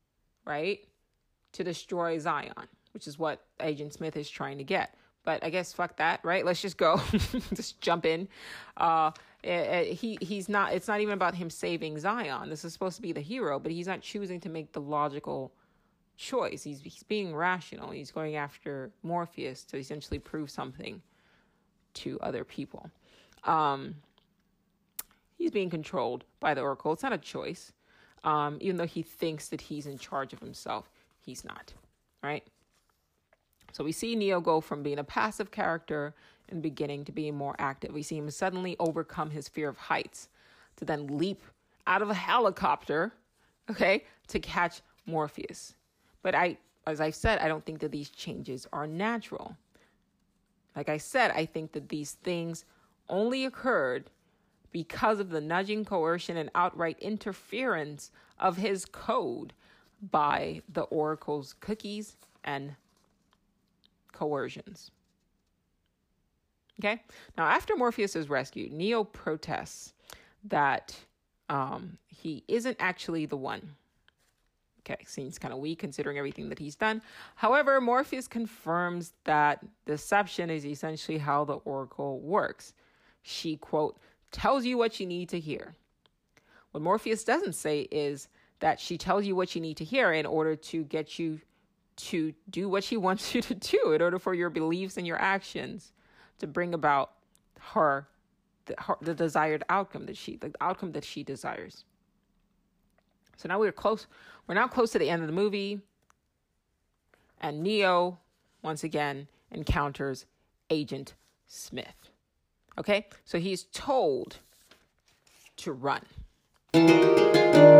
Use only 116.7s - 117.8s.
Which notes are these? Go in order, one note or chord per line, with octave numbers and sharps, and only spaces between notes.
E3 F5 A5
F4 F#4 A#4 D#5
G4
G#3 G#4
F4 G#4 F5
D#3 D4 D5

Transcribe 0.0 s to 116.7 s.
right? To destroy Zion, which is what Agent Smith is trying to get. But I guess fuck that, right? Let's just go, just jump in. Uh, eh, eh, he he's not. It's not even about him saving Zion. This is supposed to be the hero, but he's not choosing to make the logical choice. He's he's being rational. He's going after Morpheus to essentially prove something to other people. Um, he's being controlled by the Oracle. It's not a choice. Um, even though he thinks that he's in charge of himself, he's not. Right? So we see Neo go from being a passive character and beginning to be more active. We see him suddenly overcome his fear of heights to then leap out of a helicopter, okay, to catch Morpheus. But I, as I've said, I don't think that these changes are natural. Like I said, I think that these things only occurred because of the nudging, coercion, and outright interference of his code by the Oracle's cookies and coercions. Okay? Now, after Morpheus is rescued, Neo protests that um, he isn't actually the one. Okay, seems kind of weak considering everything that he's done. However, Morpheus confirms that deception is essentially how the Oracle works. She, quote, tells you what you need to hear. What Morpheus doesn't say is that she tells you what you need to hear in order to get you to do what she wants you to do in order for your beliefs and your actions to bring about her the, her, the desired outcome that she the outcome that she desires. So now we're close we're now close to the end of the movie. And neo once again encounters agent smith. Okay? So he's told to run.